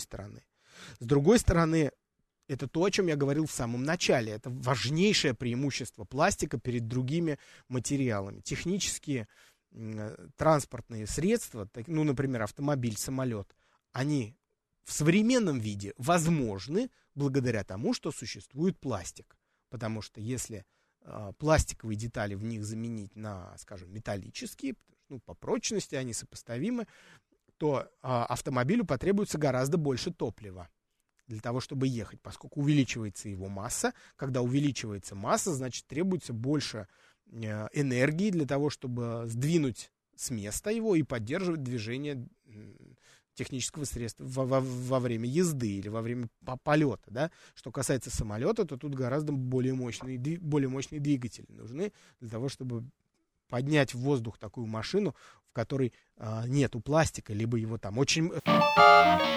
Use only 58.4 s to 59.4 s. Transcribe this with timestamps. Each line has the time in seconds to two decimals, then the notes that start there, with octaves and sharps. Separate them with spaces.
58.48 D3 F3 A3 D5
58.61 A5
58.77 F2 G#4 D5 F5 F6
59.05 D#4
59.20 A#3 C#5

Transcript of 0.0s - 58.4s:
стороны. С другой стороны, это то, о чем я говорил в самом начале. Это важнейшее преимущество пластика перед другими материалами. Технические транспортные средства, ну, например, автомобиль, самолет, они в современном виде возможны благодаря тому, что существует пластик. Потому что если э, пластиковые детали в них заменить на, скажем, металлические, ну, по прочности они сопоставимы, то э, автомобилю потребуется гораздо больше топлива для того, чтобы ехать, поскольку увеличивается его масса. Когда увеличивается масса, значит, требуется больше э, энергии для того, чтобы сдвинуть с места его и поддерживать движение технического средства во, во, во время езды или во время полета. Да? Что касается самолета, то тут гораздо более мощные, более мощные двигатели нужны для того, чтобы поднять в воздух такую машину, в которой а, нету пластика, либо его там очень